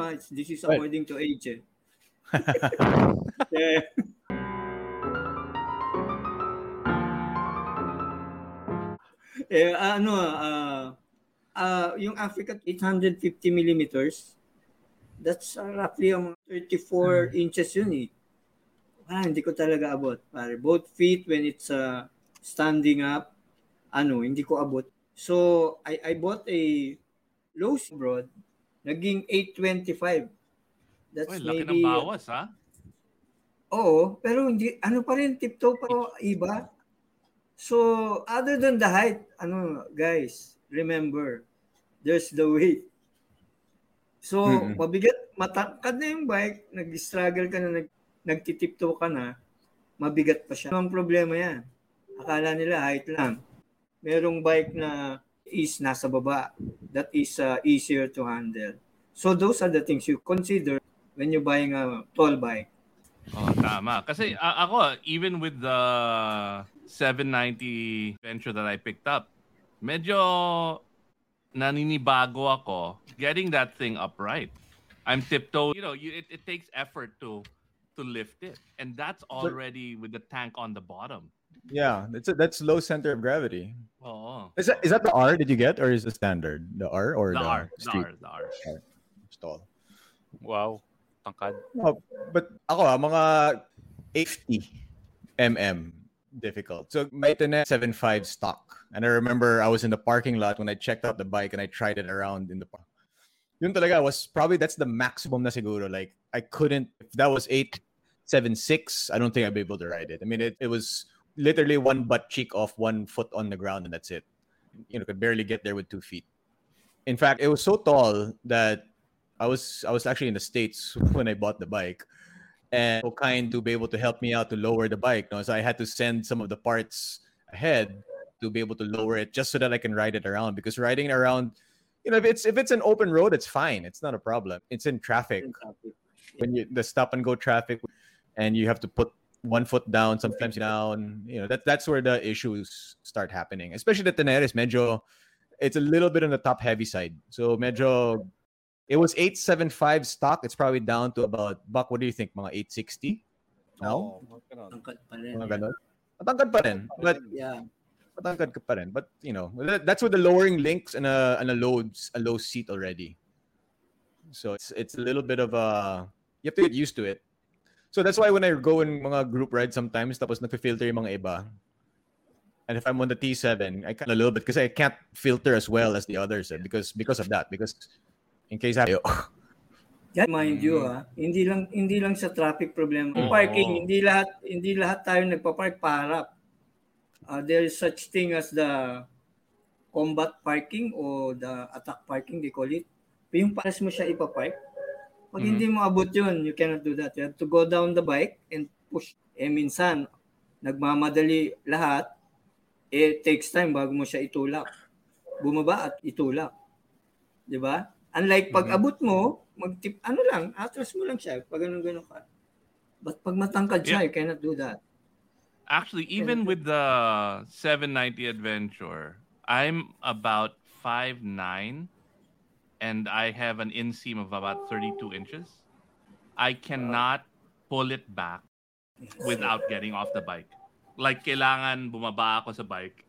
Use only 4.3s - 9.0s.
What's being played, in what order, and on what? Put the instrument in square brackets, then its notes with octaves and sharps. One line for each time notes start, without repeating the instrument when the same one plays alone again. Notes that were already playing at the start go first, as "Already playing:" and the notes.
Already playing: [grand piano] C2 B2 F#3
E2 C#3 E3 E6
F6
E6
D6
A#5
B5
C6
C#2 B2 F#3 C#6
D6
D#6
E6
D#2 D3 F3 F6
C6
C#6
D6
D#6
F2 C#3 F3 E6
D#6
E6
E6
G#2 F3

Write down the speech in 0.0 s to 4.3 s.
ah. This is according to age. Eh. eh,